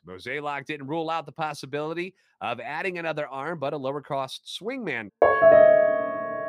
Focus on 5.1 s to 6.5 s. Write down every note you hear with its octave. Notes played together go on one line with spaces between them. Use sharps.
C#5
E5
D#5